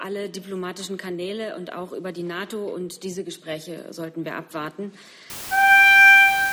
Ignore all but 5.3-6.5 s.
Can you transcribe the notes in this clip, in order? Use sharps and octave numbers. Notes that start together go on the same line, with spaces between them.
G5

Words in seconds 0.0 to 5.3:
alle diplomatischen Kanäle und auch über die NATO. Und diese Gespräche sollten wir abwarten.